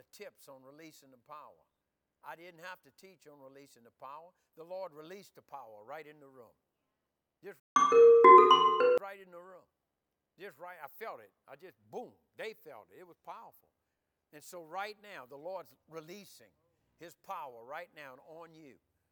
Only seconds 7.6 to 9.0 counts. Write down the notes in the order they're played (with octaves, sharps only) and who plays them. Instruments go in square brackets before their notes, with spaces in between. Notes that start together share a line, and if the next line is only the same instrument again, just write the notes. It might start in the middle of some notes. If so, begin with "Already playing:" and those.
[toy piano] D6
A#4
F#4
A4
C6
B4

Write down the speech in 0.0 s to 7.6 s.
of tips on releasing the power. I didn't have to teach on releasing the power. The Lord released the power right in the room. Just